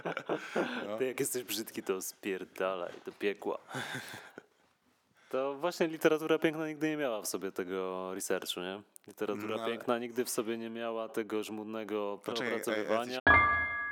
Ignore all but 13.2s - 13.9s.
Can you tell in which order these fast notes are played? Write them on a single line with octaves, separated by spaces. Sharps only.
G#6 D6 C7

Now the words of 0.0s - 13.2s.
Ty jak jesteś brzydki, to spierdalaj do piekła. To właśnie literatura piękna nigdy nie miała w sobie tego researchu, nie? Literatura No, ale- piękna nigdy w sobie nie miała tego żmudnego Poczekaj, a opracowywania.